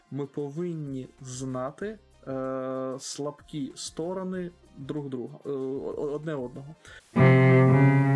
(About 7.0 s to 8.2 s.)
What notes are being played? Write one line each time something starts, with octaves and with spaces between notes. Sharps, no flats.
C3 F3
C#3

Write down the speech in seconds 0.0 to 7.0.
ми повинні знати е, слабкі сторони друг друга, е, одне одного.